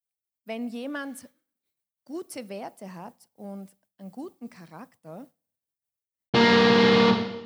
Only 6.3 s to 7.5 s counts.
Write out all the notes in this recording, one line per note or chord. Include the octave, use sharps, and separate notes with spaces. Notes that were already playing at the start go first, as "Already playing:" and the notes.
G2 A#3